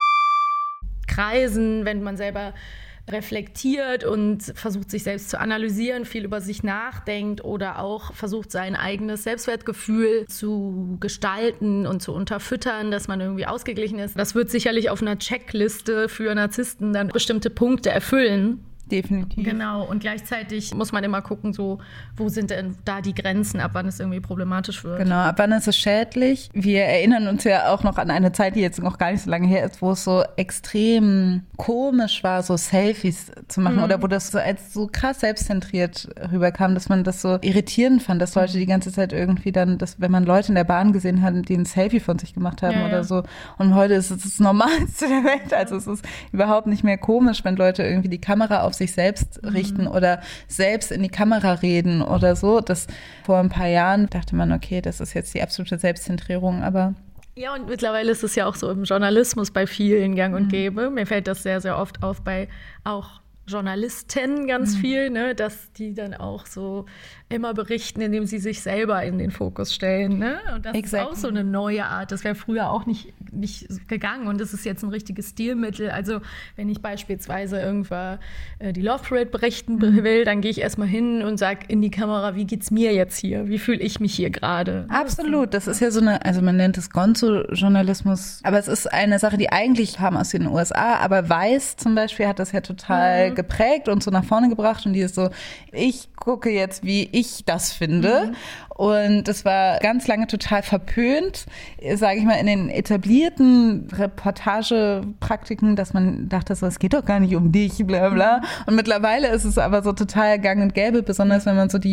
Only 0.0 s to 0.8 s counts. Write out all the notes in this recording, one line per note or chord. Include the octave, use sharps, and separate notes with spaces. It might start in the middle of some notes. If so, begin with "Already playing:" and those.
Already playing: D6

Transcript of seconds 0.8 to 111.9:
kreisen, wenn man selber reflektiert und versucht sich selbst zu analysieren, viel über sich nachdenkt oder auch versucht sein eigenes Selbstwertgefühl zu gestalten und zu unterfüttern, dass man irgendwie ausgeglichen ist. Das wird sicherlich auf einer Checkliste für Narzissten dann bestimmte Punkte erfüllen. Definitiv. Genau, und gleichzeitig muss man immer gucken, so, wo sind denn da die Grenzen, ab wann es irgendwie problematisch wird. Genau, ab wann ist es schädlich? Wir erinnern uns ja auch noch an eine Zeit, die jetzt noch gar nicht so lange her ist, wo es so extrem komisch war, so Selfies zu machen mhm. oder wo das so als so krass selbstzentriert rüberkam, dass man das so irritierend fand, dass Leute die ganze Zeit irgendwie dann, dass, wenn man Leute in der Bahn gesehen hat, die ein Selfie von sich gemacht haben ja, oder ja. so. Und heute ist es das Normalste der Welt. Also es ist überhaupt nicht mehr komisch, wenn Leute irgendwie die Kamera auf sich selbst mhm. richten mhm. oder selbst in die Kamera reden oder so. Das vor ein paar Jahren dachte man, okay, das ist jetzt die absolute Selbstzentrierung, aber ja, und mittlerweile ist es ja auch so im Journalismus bei vielen gang und mhm. gäbe. Mir fällt das sehr, sehr oft auf bei auch Journalisten ganz mhm. viel, ne, dass die dann auch so immer berichten, indem sie sich selber in den Fokus stellen. Ne? Und das exactly. ist auch so eine neue Art. Das wäre früher auch nicht, nicht gegangen und das ist jetzt ein richtiges Stilmittel. Also wenn ich beispielsweise irgendwann äh, die Love Parade berichten mhm. will, dann gehe ich erstmal hin und sage in die Kamera, wie geht's mir jetzt hier? Wie fühle ich mich hier gerade? Absolut. Das ist ja so eine, also man nennt es Gonzo-Journalismus, aber es ist eine Sache, die eigentlich kam aus den USA, aber Weiß zum Beispiel hat das ja total mhm. geprägt und so nach vorne gebracht und die ist so, ich gucke jetzt, wie ich das finde. Mhm. Und das war ganz lange total verpönt, sage ich mal, in den etablierten Reportagepraktiken, dass man dachte, so, es geht doch gar nicht um dich, bla bla. Mhm. Und mittlerweile ist es aber so total gang und gäbe, besonders wenn man so die